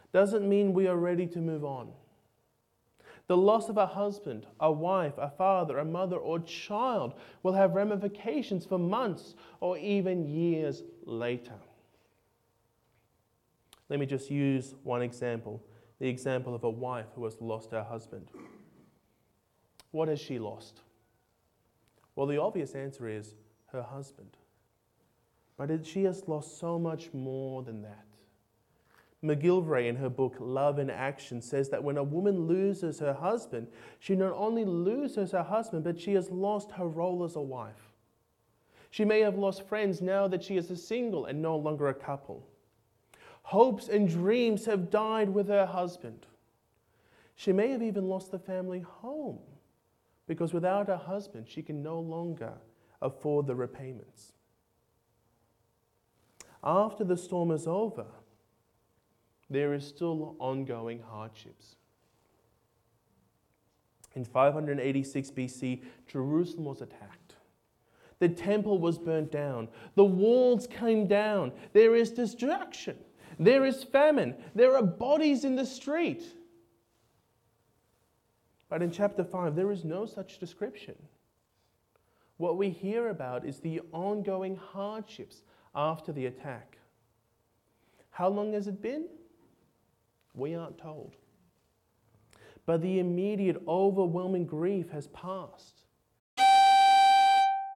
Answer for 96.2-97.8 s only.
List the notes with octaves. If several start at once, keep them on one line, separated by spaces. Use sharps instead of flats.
G5